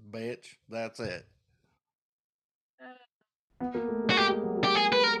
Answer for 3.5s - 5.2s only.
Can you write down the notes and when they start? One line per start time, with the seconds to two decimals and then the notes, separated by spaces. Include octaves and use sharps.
3.60 B3
3.74 A#3
3.88 A3
4.04 G#3
4.10 F#4
4.17 G#3 G4
4.30 G3
4.43 F#3
4.57 G3
4.64 G4
4.75 G#4
4.93 B4
5.04 A#4